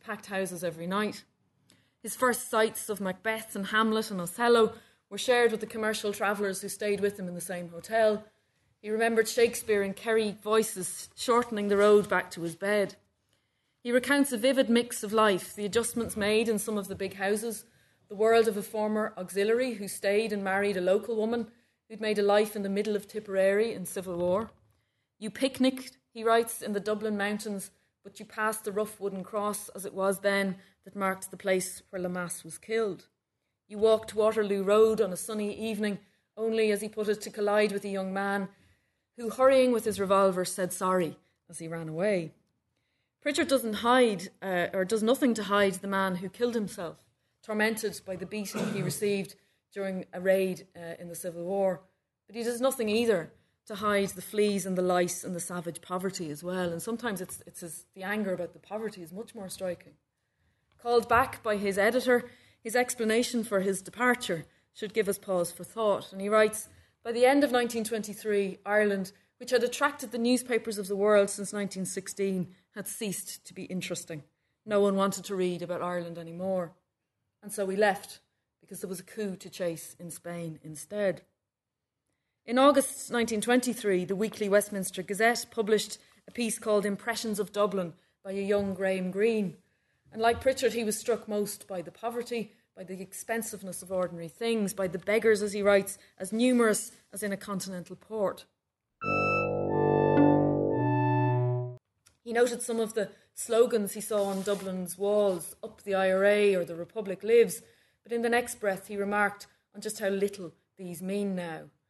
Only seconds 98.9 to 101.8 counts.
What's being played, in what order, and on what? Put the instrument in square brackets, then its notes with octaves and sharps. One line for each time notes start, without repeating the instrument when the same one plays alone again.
[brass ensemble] G1 [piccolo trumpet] E6
[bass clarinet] D3 [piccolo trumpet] A5
[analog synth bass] D4
[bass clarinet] B2 [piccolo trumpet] A5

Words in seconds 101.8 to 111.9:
He noted some of the slogans he saw on Dublin's walls, up the IRA or the Republic lives, but in the next breath he remarked on just how little these mean now,